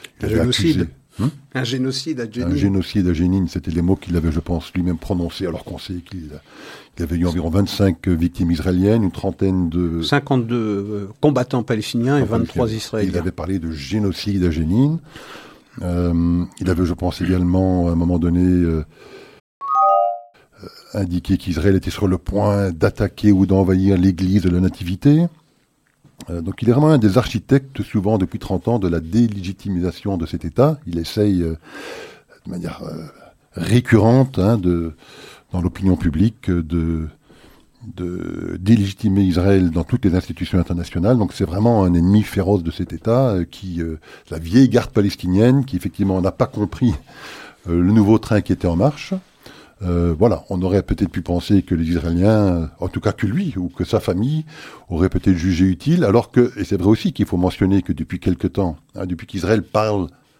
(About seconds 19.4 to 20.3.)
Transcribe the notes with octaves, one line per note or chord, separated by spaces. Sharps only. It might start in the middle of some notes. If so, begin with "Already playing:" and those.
C#6
D#6
G5
D5
F5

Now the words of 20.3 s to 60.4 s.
indiqué qu'Israël était sur le point d'attaquer ou d'envahir l'église de la Nativité. Euh, donc il est vraiment un des architectes, souvent depuis 30 ans, de la délégitimisation de cet État. Il essaye euh, de manière euh, récurrente hein, dans l'opinion publique de, de délégitimer Israël dans toutes les institutions internationales. Donc c'est vraiment un ennemi féroce de cet État, qui la vieille garde palestinienne, qui effectivement n'a pas compris le nouveau train qui était en marche. Euh, voilà, on aurait peut-être pu penser que les Israéliens, en tout cas que lui ou que sa famille, auraient peut-être jugé utile, alors que, et c'est vrai aussi qu'il faut mentionner que depuis quelque temps, hein, depuis qu'Israël parle,